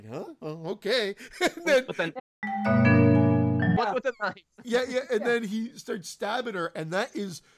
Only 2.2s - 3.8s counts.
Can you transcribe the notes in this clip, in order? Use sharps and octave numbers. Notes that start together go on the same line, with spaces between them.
G#3 G5
G2 B2 A#3 C#5 E5 F#6
F3 B3 D4 A#4
G#5
E3 F#3